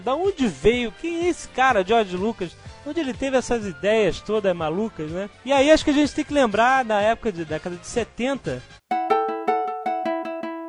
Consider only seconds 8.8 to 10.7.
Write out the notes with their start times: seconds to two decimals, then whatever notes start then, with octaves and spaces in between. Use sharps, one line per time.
8.91 E4 F#5
9.10 A4 G5
9.28 E4
9.47 A4 F#5
9.67 A4
9.86 E4 F#5
10.05 E4
10.25 E4
10.43 E4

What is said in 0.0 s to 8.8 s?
Da onde veio? Quem é esse cara, George Lucas? Onde ele teve essas ideias todas malucas, né? E aí acho que a gente tem que lembrar, na época de década de 70,